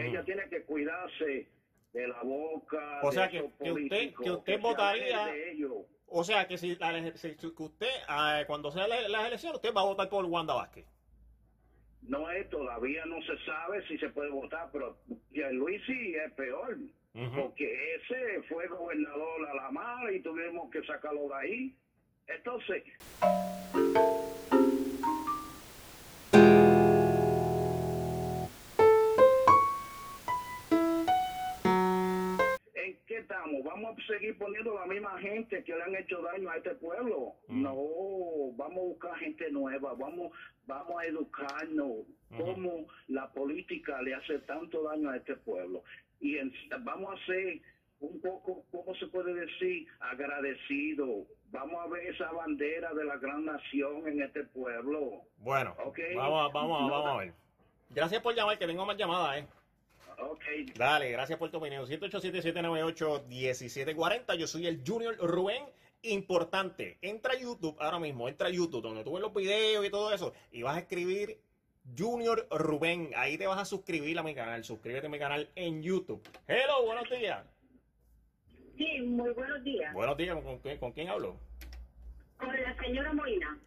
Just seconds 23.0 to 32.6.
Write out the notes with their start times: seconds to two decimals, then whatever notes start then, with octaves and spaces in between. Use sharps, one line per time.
23.22 F#3 D5 D#5 F5 B5
23.74 C#4 F4 G4 A4
23.95 A4 A#4 E5 A5
24.51 C4 C#4 F4 G4 G#4 C5
25.03 D#4 A#5
25.27 D6
26.33 E2 B2 G#3 F4 G4 G5
28.79 A4
29.18 C5
29.47 C#6
30.28 B5
30.71 E4
31.08 F#5
31.65 F#3
32.39 C5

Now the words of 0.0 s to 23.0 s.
Ella tiene que cuidarse de la boca. O de sea, que- que usted- que usted votaría- de ellos. O sea, que si, la- si- que usted, ah, cuando sea la- las elecciones, usted va a votar por Wanda Vázquez. No es, todavía no se sabe si se puede votar, pero Luis sí es peor, Porque ese fue gobernador a la mala y tuvimos que sacarlo de ahí. Entonces,